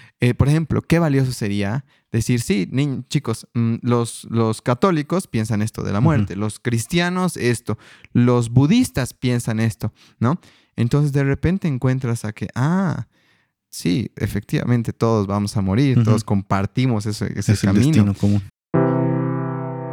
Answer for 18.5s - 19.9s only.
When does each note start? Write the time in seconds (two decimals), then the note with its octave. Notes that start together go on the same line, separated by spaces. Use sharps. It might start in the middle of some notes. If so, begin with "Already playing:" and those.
18.74 C3 E3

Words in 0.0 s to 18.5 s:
Eh, por ejemplo, qué valioso sería decir, sí, chicos, mm, los, los católicos piensan esto de la muerte, los cristianos esto, los budistas piensan esto, ¿no? Entonces de repente encuentras a que, ah, sí, efectivamente todos vamos a morir, todos compartimos ese, ese es el destino común.